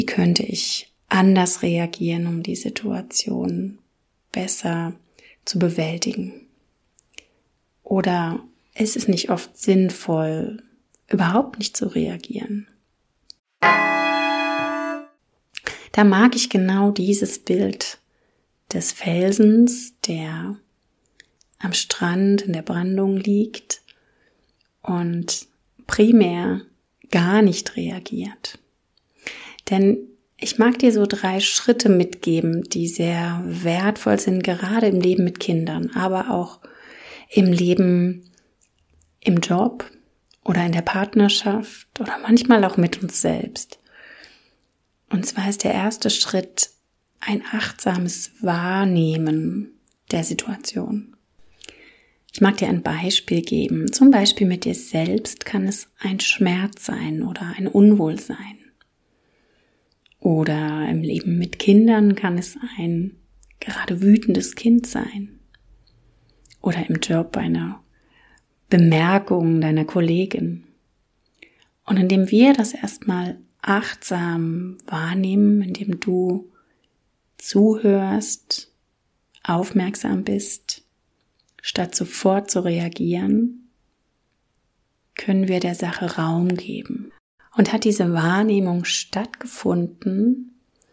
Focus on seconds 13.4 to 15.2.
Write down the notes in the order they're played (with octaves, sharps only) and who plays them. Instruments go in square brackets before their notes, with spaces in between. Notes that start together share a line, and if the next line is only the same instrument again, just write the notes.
[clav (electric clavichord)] F3 G#3 F4 [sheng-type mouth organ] D4 E4 A5 [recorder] G#5 [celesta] B6